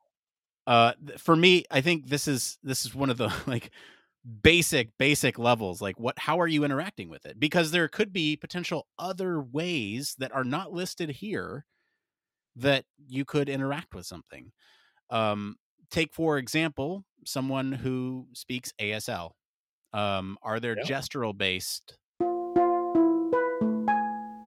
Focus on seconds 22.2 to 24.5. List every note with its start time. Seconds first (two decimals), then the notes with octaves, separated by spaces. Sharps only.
22.21 F4
22.56 F4
22.95 E4
23.33 B4
23.61 A3
23.88 G#5